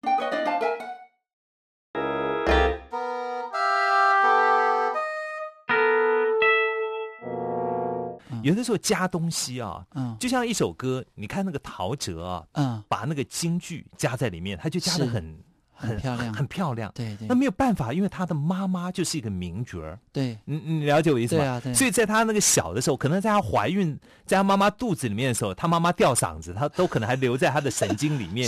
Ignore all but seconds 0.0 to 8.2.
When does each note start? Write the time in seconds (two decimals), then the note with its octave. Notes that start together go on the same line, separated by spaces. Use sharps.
0.03 D4 G5
0.18 B4 C#5 D#5
0.31 D4 E4 D5 D#5
0.45 D4 C5 F5 A5
0.61 A#4 E5 G#5
0.80 F#5
1.95 C#2 E4 G#4 A#4
2.47 C2 F2 C4 F4 G4
2.92 B3 A#4
3.53 G4 E5 F5
4.23 B3 A4
4.94 D#5
5.69 B3 A4 A#4
6.42 E5
7.21 F2 B2 A#3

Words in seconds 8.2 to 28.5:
嗯。有的时候加东西啊，嗯。就像一首歌，你看那个陶喆啊，嗯，把那个京剧加在里面，他就加的很很漂亮很漂亮。对对那没有办法，因为他的妈妈就是一个名角儿。对你你了解我意思吗？对啊对所以在他那个小的时候，可能在他怀孕，在他妈妈肚子里面的时候，他妈妈吊嗓子，他都可能还留在他的神经里面。